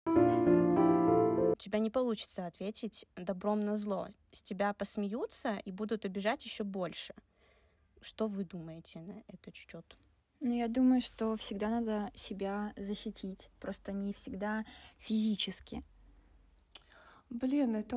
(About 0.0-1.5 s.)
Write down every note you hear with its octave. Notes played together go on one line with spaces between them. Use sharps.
E4
A#2 D4 F4
F3 D4 F4
F3 E4 G4
A#2 F4 A4
F3 A4 C5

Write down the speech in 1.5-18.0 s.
тебя не получится ответить добром на зло. С тебя посмеются и будут обижать еще больше. Что вы думаете на этот счет? Ну, я думаю, что всегда надо себя защитить. Просто не всегда физически. Блин, это